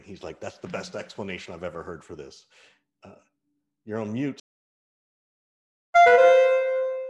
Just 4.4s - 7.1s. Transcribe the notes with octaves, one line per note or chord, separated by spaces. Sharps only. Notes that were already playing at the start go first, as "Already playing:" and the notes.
F5
B4
C5